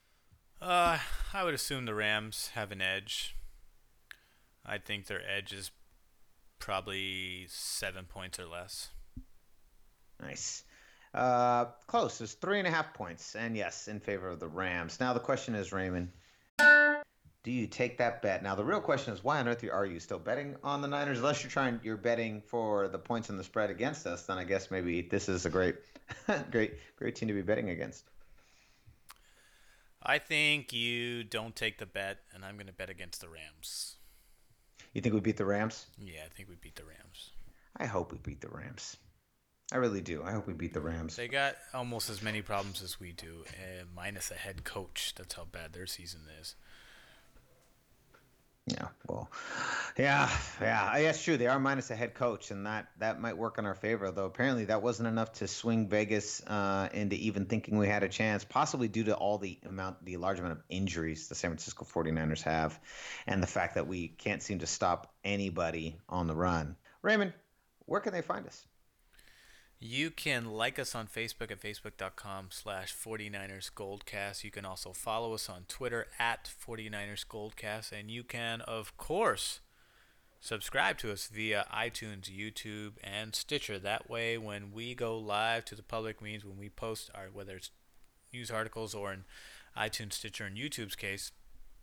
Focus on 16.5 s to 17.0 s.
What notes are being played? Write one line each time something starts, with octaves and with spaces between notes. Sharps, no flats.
D4